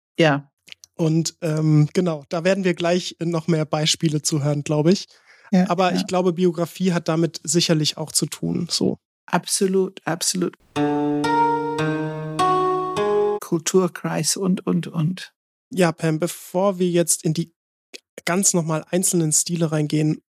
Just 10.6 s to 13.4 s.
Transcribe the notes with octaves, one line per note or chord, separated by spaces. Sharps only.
D3
A#4
D#3
F#4
G#3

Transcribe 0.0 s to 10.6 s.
Ja. Und ähm, genau, da werden wir gleich noch mehr Beispiele zu hören, glaube ich. Ja, Aber ja. ich glaube, Biografie hat damit sicherlich auch zu tun. So. Absolut, absolut.